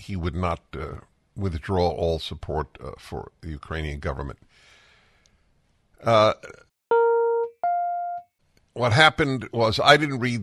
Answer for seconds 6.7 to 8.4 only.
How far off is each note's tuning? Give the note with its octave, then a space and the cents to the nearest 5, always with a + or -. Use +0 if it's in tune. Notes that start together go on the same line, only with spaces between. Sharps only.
A#4 -5
F5 +5